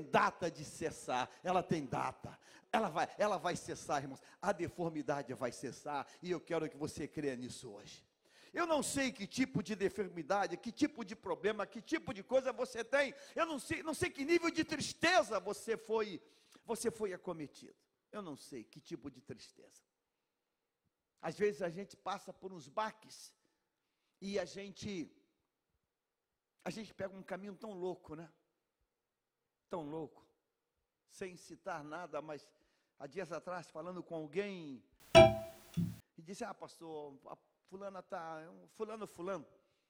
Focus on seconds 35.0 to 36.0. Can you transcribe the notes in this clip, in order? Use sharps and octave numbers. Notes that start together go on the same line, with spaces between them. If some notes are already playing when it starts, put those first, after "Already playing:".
E4 G5